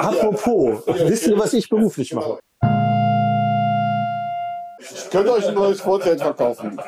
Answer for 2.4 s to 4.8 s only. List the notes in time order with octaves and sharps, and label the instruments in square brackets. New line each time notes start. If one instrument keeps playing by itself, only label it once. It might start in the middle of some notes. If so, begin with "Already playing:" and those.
[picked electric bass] A#2 D3 G#3 [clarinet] F5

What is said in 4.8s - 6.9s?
Ich könnte euch ein neues Vorzelt verkaufen.